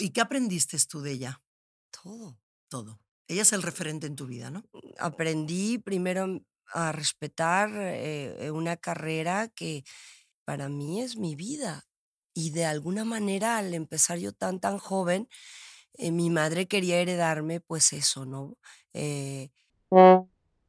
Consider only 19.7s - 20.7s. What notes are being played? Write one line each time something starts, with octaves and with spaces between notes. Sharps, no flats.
F#3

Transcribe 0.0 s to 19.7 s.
¿Y qué aprendiste tú de ella? Todo. Todo. Ella es el referente en tu vida, ¿no? Mm, aprendí primero a respetar eh, una carrera que para mí es mi vida. Y de alguna manera, al empezar yo tan, tan joven, eh, mi madre quería heredarme, pues eso, ¿no? Eh,